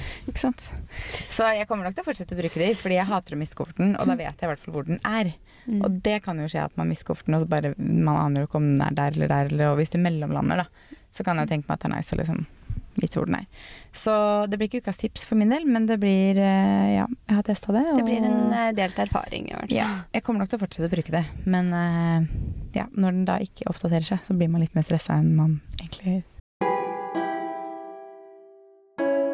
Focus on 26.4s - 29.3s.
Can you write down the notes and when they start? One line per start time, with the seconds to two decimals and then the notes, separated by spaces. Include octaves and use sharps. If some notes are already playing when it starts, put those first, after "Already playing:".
26.61 G4 G#4 B4
27.15 E4 G4
28.98 C#4 E4